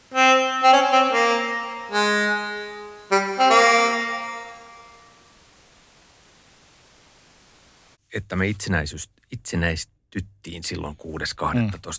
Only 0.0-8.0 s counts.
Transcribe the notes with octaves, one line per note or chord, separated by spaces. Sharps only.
C4
C4
C#4
C4
A#3
G#3
G3
C4
A#3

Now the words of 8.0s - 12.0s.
että me itsenäisyys, itsenäistyttiin silloin 6.12.17,